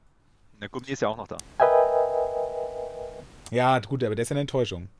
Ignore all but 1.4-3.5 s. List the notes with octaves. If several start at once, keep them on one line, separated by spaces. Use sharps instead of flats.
A#4 B4 D#5 E5 G5 G#5